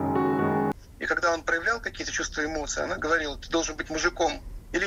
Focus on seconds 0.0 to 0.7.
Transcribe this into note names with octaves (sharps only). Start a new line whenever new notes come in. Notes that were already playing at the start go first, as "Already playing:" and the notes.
Already playing: F#1 F#2 D#3 G#3
F#4
F#1 F#2 D#3 G#3 F#4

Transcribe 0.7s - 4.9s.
И когда он проявлял какие-то чувства и эмоции, она говорила, ты должен быть мужиком, или